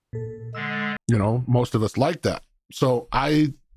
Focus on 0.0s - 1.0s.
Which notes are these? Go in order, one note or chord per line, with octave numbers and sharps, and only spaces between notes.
A#2 A4
D3 G#3 E6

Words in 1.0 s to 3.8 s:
You know, most of us like that. So I